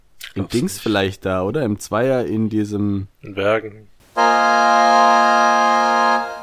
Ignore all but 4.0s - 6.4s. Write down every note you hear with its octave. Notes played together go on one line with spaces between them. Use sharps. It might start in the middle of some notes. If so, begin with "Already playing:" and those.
A#3 F4 A#4 C5 D#5 G#5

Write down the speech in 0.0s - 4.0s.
Im glaub's Dings nicht. vielleicht da, oder? Im Zweier in diesem, In Bergen.